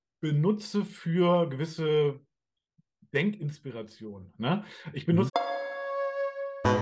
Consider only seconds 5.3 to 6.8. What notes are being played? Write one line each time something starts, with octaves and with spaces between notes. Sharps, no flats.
C#5 F5
G#2 B2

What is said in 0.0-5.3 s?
benutze für gewisse Denkinspiration, ne? ich benutze mhm.